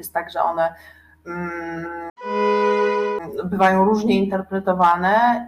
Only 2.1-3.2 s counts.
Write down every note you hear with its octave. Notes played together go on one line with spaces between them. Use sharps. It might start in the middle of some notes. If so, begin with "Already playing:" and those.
G#3 B4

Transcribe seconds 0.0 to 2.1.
jest tak, że one mm,